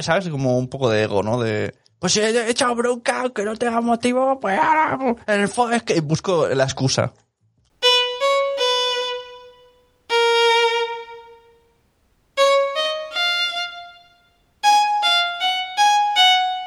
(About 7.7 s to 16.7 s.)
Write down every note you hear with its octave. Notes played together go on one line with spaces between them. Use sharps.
B4
C#5
B4
A#4
C#5
D#5
F5
G#5
F5
F#5
G#5
F#5